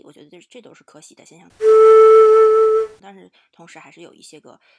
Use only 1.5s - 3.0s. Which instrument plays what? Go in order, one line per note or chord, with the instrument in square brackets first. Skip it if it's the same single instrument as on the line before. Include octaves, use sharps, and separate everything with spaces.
[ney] A4